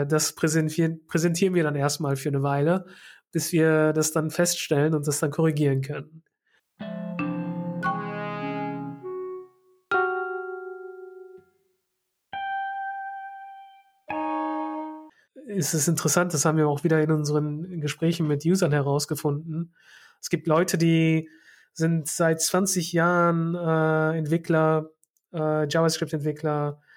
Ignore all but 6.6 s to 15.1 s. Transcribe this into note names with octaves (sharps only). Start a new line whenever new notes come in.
F3 G#3 D5 E5
C3 E3 C4 D4
G#3 G5 C#6 F#6
C#4
F#4
F#4 G4 F6
G5
D#4 C#5 G#5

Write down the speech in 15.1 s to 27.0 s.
Es ist interessant, das haben wir auch wieder in unseren Gesprächen mit Usern herausgefunden. Es gibt Leute, die sind seit 20 Jahren äh, Entwickler äh, JavaScript-Entwickler